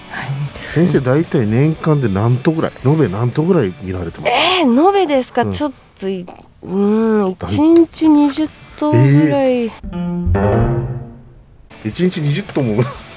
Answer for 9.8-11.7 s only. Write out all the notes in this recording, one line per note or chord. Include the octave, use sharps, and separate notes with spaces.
G3
F3
F2
G2
G#2
A#2
C3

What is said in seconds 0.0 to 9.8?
はい。先生大体年間で何頭ぐらい延べ何頭ぐらい見られてます？えー、延べですか、うん。ちょっとい うん一日20頭ぐらい。